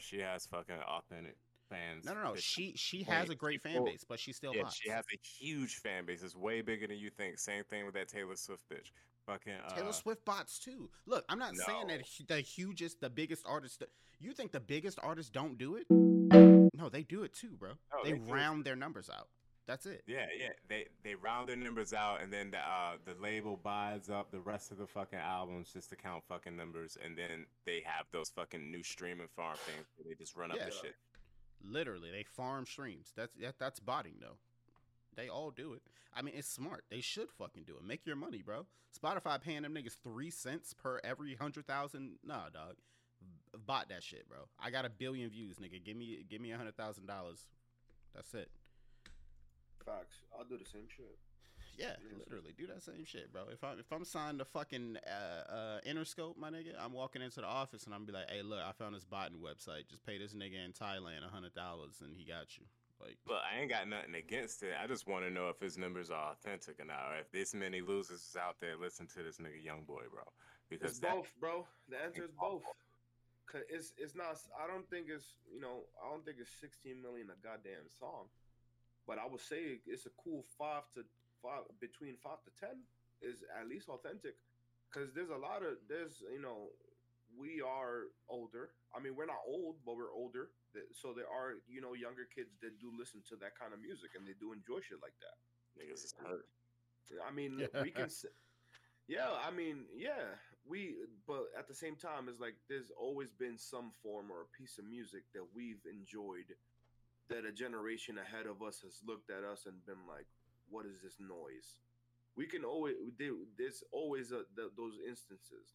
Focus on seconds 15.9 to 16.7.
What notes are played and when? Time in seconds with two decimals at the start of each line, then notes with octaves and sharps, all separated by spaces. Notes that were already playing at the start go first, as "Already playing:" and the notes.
Already playing: F#3 A3 E4 B4
16.31 F#3 A3 E4 B4 D5